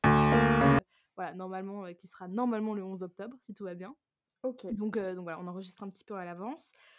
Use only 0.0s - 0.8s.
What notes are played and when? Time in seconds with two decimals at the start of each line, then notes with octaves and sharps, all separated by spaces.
0.04 D2
0.32 A#3
0.61 C#3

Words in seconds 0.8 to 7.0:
voilà, normalement, qui sera normalement le 11 octobre, si tout va bien. Ok. Donc, euh, donc voilà, on enregistre un petit peu à l'avance.